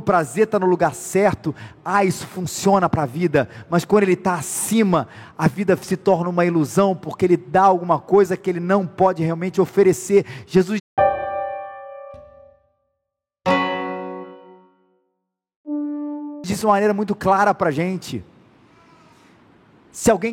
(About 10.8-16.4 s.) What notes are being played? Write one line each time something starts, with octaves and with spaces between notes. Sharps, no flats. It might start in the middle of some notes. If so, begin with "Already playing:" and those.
C#5 D5 G5
F#3 C#4 B4
D4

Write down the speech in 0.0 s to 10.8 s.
prazer está no lugar certo, ah, isso funciona para a vida. Mas quando ele está acima, a vida se torna uma ilusão, porque ele dá alguma coisa que ele não pode realmente oferecer. Jesus